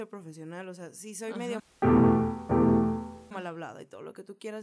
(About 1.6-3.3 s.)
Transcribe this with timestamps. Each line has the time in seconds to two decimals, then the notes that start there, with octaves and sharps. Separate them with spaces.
1.82 E2 B2 A3 G4
2.49 E2 B2 A3 G4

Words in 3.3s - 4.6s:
mal hablada y todo lo que tú quieras